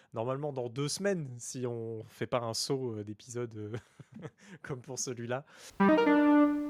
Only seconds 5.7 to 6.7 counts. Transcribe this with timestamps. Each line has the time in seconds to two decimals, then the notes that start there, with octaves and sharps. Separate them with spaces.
5.80 G3
5.89 D#4
5.98 A#4
6.06 D4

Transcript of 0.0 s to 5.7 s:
normalement dans deux semaines si on fait pas un saut euh, d'épisode euh, comme pour celui-là.